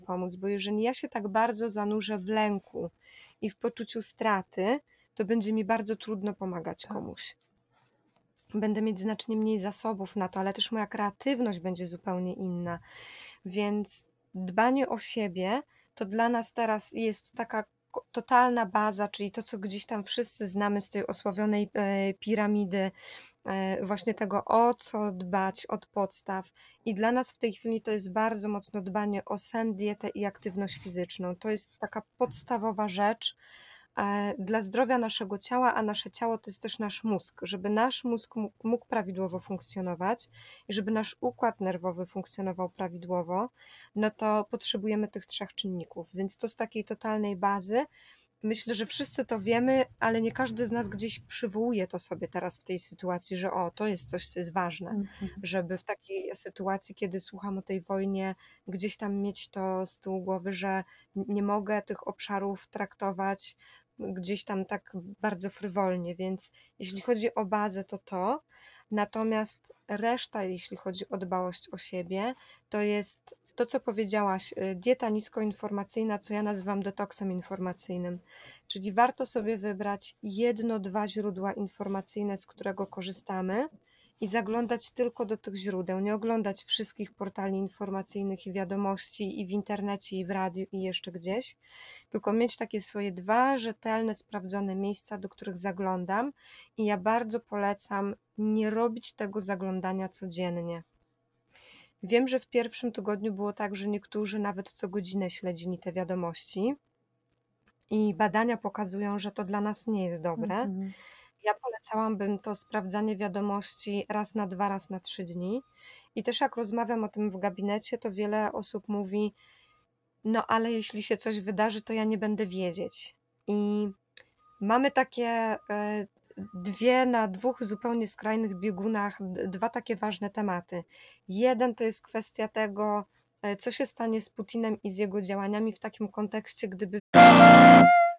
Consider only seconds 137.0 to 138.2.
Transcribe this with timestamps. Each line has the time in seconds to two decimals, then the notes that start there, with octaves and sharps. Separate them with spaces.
137.15 F2 A#2 D4 F5
137.39 F5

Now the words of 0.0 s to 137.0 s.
pomóc, bo jeżeli ja się tak bardzo zanurzę w lęku i w poczuciu straty, to będzie mi bardzo trudno pomagać tak. komuś będę mieć znacznie mniej zasobów na to, ale też moja kreatywność będzie zupełnie inna. Więc dbanie o siebie to dla nas teraz jest taka totalna baza, czyli to, co gdzieś tam wszyscy znamy z tej osławionej e, piramidy, e, właśnie tego, o co dbać od podstaw. I dla nas w tej chwili to jest bardzo mocno dbanie o sen, dietę i aktywność fizyczną. To jest taka podstawowa rzecz, dla zdrowia naszego ciała, a nasze ciało to jest też nasz mózg. Żeby nasz mózg mógł prawidłowo funkcjonować i żeby nasz układ nerwowy funkcjonował prawidłowo, no to potrzebujemy tych trzech czynników. Więc to z takiej totalnej bazy. Myślę, że wszyscy to wiemy, ale nie każdy z nas gdzieś przywołuje to sobie teraz w tej sytuacji, że o, to jest coś, co jest ważne, mhm. żeby w takiej sytuacji, kiedy słucham o tej wojnie, gdzieś tam mieć to z tyłu głowy, że nie mogę tych obszarów traktować gdzieś tam tak bardzo frywolnie, więc jeśli chodzi o bazę, to to. Natomiast reszta, jeśli chodzi o dbałość o siebie, to jest to, co powiedziałaś, y, dieta niskoinformacyjna, co ja nazywam detoksem informacyjnym. Czyli warto sobie wybrać jedno, dwa źródła informacyjne, z którego korzystamy i zaglądać tylko do tych źródeł, nie oglądać wszystkich portali informacyjnych i wiadomości i w internecie, i w radiu, i jeszcze gdzieś, tylko mieć takie swoje dwa rzetelne, sprawdzone miejsca, do których zaglądam. I ja bardzo polecam nie robić tego zaglądania codziennie. Wiem, że w pierwszym tygodniu było tak, że niektórzy nawet co godzinę śledzili te wiadomości. I badania pokazują, że to dla nas nie jest dobre. Mm -hmm. Ja polecałabym to sprawdzanie wiadomości raz na dwa, raz na trzy dni. I też jak rozmawiam o tym w gabinecie, to wiele osób mówi: No, ale jeśli się coś wydarzy, to ja nie będę wiedzieć. I mamy takie e, dwie na dwóch zupełnie skrajnych biegunach, dwa takie ważne tematy. Jeden to jest kwestia tego, e, co się stanie z Putinem i z jego działaniami w takim kontekście, gdyby